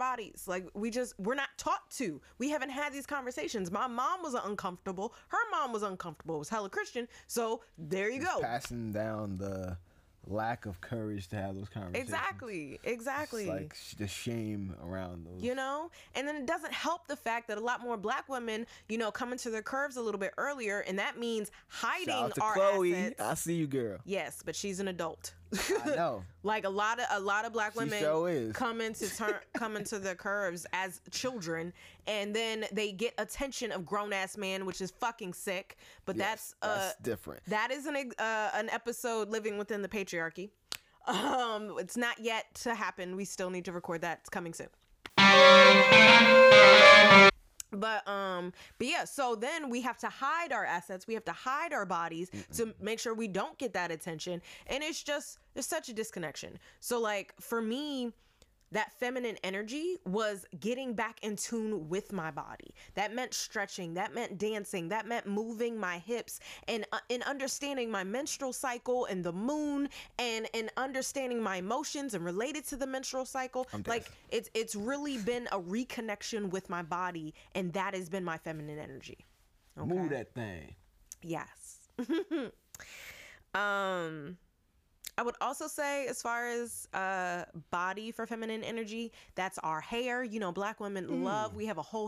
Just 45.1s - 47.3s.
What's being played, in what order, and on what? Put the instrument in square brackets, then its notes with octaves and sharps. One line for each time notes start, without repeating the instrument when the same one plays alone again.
[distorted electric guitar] G3
[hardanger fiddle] C#5
C5
[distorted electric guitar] A3
A#3
[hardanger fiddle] C5
[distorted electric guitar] G#3
G3
G#3
[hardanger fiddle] D5
[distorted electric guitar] G3